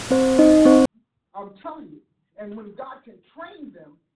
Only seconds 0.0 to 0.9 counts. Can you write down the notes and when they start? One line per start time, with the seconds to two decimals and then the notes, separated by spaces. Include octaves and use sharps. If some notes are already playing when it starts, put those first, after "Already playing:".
0.11 C4 C5
0.39 D#4 D#5
0.65 C4 C5